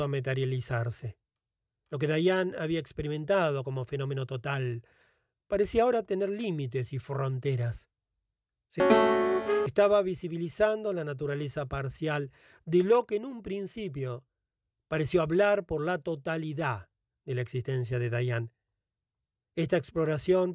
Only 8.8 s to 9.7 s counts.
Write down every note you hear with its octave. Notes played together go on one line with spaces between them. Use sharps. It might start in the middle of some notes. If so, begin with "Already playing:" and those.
Already playing: C#4 D4 F#4
A3
G#4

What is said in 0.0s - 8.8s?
a materializarse. Lo que Dayan había experimentado como fenómeno total parecía ahora tener límites y fronteras. Se